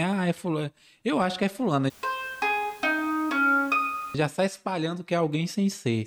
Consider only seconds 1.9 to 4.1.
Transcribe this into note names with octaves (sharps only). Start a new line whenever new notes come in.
C5
G#4
D#4
C#4
D#6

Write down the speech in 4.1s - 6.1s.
Já sai espalhando que é alguém sem ser.